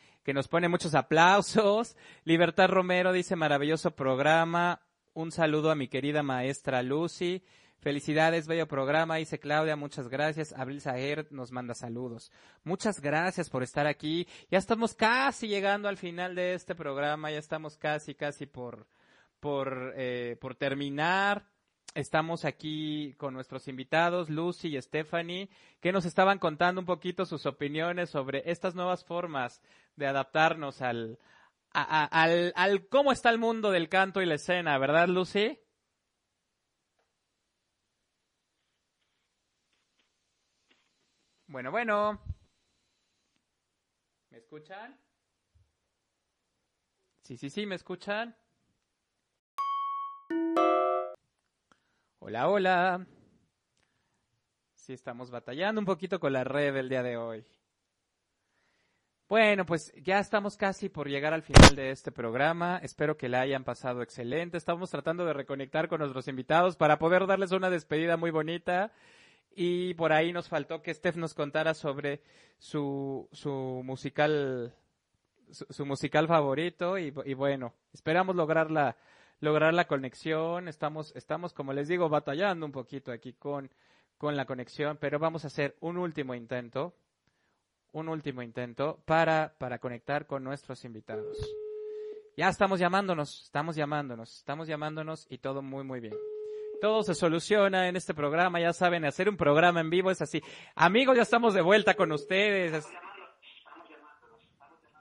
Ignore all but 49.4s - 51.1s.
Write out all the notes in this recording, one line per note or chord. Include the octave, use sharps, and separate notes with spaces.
C#6
E4
F#4 C5 D#5 F5 D6 E6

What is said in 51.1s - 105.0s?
Hola, hola. Sí, estamos batallando un poquito con la red el día de hoy. Bueno, pues ya estamos casi por llegar al final de este programa. Espero que la hayan pasado excelente. Estamos tratando de reconectar con nuestros invitados para poder darles una despedida muy bonita. Y por ahí nos faltó que Steph nos contara sobre su, su musical, su, musical favorito y, y, bueno, esperamos lograr la, lograr la conexión. Estamos, estamos, como les digo, batallando un poquito aquí con, con la conexión, pero vamos a hacer un último intento, un último intento para, para conectar con nuestros invitados. Ya estamos llamándonos, estamos llamándonos, estamos llamándonos y todo muy, muy bien todo se soluciona en este programa, ya saben, hacer un programa en vivo es así. Amigos, ya estamos de vuelta con ustedes.